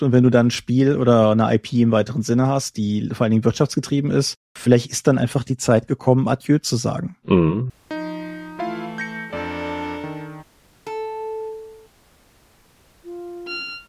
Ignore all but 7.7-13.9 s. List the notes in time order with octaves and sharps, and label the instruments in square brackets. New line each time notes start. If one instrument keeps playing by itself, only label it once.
[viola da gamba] F3 [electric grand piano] D#4
[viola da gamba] E3 A3 [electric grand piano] E4 F4 F5
[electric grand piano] G6 A#6 C#7
[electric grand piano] F2 D5 [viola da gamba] D4 A4 A#4
[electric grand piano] D#3
[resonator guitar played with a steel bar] A4
[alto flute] F4
[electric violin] F6